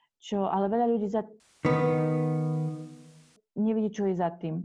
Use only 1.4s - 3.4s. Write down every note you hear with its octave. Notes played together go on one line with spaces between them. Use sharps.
D#3 B3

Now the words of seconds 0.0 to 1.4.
čo ale veľa ľudí za,